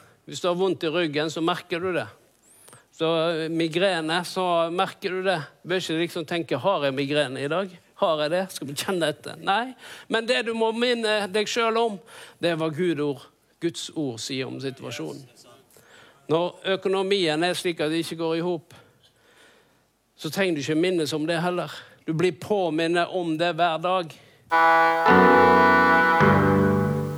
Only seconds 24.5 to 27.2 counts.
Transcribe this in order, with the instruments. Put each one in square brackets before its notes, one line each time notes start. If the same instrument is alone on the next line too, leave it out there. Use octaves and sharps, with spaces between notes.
[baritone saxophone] E3
[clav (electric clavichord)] F#2 B3 A4 [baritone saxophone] E3
[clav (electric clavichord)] D2 G2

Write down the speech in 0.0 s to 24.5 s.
Hvis du har vondt i ryggen, så merker du det. Så migrene, så merker du det. Du bør ikke liksom tenke 'har jeg migrene i dag'? Har jeg det? Skal vi kjenne etter? Nei. Men det du må minne deg sjøl om, det er hva Gud Guds ord sier om situasjonen. Når økonomien er slik at det ikke går i hop, så trenger du ikke minnes om det heller. Du blir påminnet om det hver dag.